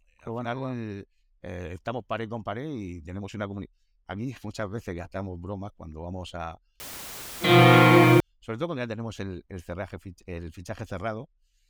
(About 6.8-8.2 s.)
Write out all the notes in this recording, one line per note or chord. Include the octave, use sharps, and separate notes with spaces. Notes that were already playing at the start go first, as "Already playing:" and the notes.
B2 D#3 F3 F4